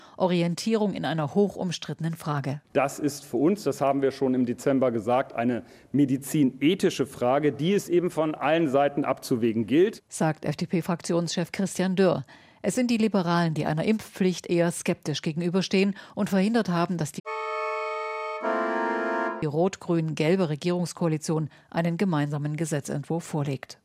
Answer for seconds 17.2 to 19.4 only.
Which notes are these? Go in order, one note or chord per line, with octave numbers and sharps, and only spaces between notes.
A4 D#5 C#6
A3 A#3 C4 E4 F4 A#4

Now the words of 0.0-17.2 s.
Orientierung in einer hochumstrittenen Frage. Das ist für uns, das haben wir schon im Dezember gesagt, eine medizinethische Frage, die es eben von allen Seiten abzuwägen gilt, sagt FDP-Fraktionschef Christian Dürr. Es sind die Liberalen, die einer Impfpflicht eher skeptisch gegenüberstehen und verhindert haben, dass die